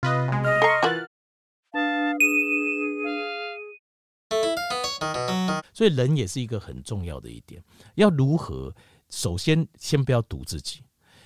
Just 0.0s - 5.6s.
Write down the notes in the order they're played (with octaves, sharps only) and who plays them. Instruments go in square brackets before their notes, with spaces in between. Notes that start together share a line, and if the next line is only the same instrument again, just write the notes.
[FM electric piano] C3 [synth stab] F4 B4 D#5
[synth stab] B1 G#3
[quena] D#5 [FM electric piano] F6
[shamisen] A4 A#5 [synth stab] C6 C#6
[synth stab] E3 F#6 A6 [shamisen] F4 F#4 A#4
[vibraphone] D4 B4 D#6 [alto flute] F5 [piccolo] A5
[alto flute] G#4 [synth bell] D#7 [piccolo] E7
[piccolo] F5
[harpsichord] A3
E4
F5
B3
C#5
D#3
B2
F#3
D#3